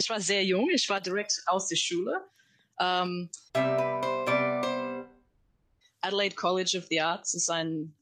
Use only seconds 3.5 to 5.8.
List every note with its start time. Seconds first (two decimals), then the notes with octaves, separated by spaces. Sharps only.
3.55 C3 G3 B3 E5
3.78 B4
4.03 C5
4.26 C3 G3 B3 D5
4.63 C5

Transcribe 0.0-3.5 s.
ich war sehr jung. Ich war direkt aus der Schule. Um,